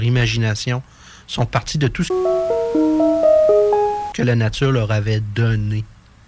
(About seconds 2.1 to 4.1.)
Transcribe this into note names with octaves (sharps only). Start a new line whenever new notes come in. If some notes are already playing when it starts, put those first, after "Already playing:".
Already playing: F#4
E5
A#4
D#4
E5
D#5
G#4
G#5